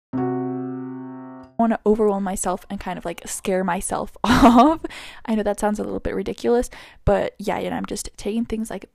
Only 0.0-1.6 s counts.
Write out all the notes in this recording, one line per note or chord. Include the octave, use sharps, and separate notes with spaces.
C3 F#4